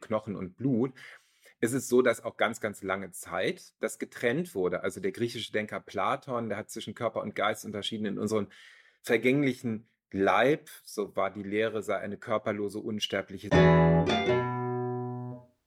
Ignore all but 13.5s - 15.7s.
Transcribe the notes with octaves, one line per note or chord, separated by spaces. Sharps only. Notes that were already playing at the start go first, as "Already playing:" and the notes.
E2 E3 D4 F#4 G#4 B4
G4 B4 D#5 F5
B2 F#4